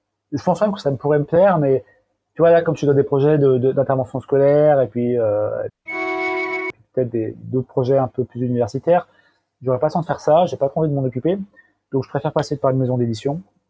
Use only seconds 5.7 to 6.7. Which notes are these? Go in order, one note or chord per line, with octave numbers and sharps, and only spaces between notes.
E4 F#4 C#7